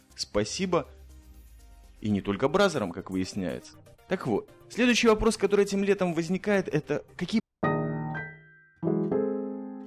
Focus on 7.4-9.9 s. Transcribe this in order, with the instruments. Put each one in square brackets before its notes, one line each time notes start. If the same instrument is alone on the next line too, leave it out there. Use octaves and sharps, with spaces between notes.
[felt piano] A#1 D#3 D#6 A#6
G6 B6
E3 F#3 G#3
G#3 C4 G#4 A4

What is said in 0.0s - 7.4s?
спасибо и не только brother ам, как выясняется. Так вот, следующий вопрос, который этим летом возникает, это какие